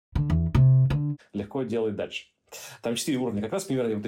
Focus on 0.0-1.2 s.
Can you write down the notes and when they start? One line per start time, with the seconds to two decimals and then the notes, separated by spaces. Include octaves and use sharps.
0.15 D3
0.30 E2
0.55 C3
0.90 D3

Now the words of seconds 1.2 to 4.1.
легко делает дальше. Там четыре уровня, как раз примерно